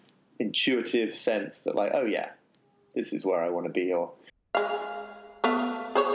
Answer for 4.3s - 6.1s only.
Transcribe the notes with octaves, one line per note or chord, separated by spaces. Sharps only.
G#3 F5
A3 B3 F5
G#4 C5 C#5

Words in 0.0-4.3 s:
intuitive sense that, like, oh yeah, this is where I want to be, or